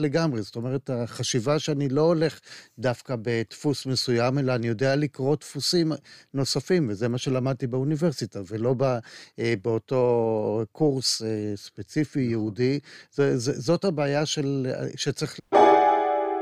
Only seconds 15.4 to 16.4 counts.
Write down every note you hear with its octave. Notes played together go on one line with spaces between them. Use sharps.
E4 G4 G#4 D5 F#5 G#5